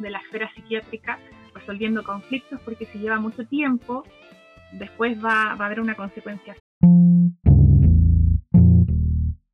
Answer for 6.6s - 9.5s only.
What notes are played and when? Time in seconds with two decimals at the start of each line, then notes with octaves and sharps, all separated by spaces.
6.83 F3
7.46 D2 G2 C#3
7.82 A1 E2
8.54 F2 A#2 F3
8.88 D#1